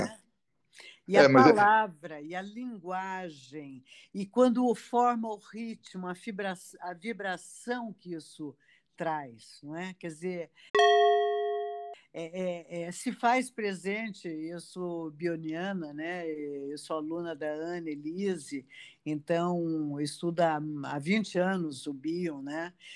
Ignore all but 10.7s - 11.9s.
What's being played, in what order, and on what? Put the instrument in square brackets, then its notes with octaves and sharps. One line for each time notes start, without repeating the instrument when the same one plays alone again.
[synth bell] G#4 F5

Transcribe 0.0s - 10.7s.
É? E a palavra, é... e a linguagem, e quando forma o ritmo, a, vibra... a vibração que isso traz, não é? Quer dizer,